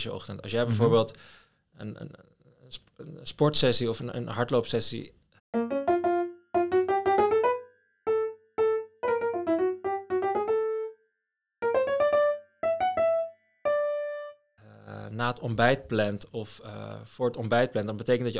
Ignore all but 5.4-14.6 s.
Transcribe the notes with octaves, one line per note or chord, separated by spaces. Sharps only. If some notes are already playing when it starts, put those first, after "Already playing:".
A#3
C#4
F4
F4
F4
F#4
G4
G4
G#4
A4
B4
A4
A4
B4
A#4
A#4
F4
E4
F#4
G4
F#4
G4
G#4
A4
A#4
C5
C#5
D5
D5
E5
F#5
E5
D5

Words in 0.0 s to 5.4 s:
je ochtend. Als jij Mhm. bijvoorbeeld een, een, een sportsessie of een, een hardloopsessie